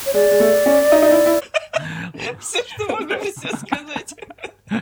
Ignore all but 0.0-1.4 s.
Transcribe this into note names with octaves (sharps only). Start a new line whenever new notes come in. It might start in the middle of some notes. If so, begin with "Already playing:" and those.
C#5
G#3 D5
G#3
A3
C#4
D#4
D#4
E4
E4